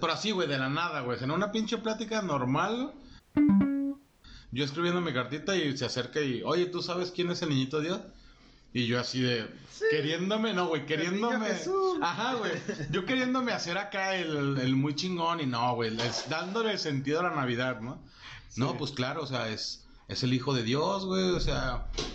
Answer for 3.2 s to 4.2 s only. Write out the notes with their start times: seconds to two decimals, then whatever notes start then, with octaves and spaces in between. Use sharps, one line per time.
3.37 D4
3.49 G3
3.61 C#4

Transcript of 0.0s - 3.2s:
Pero así, güey, de la nada, güey, en una pinche plática normal, güey,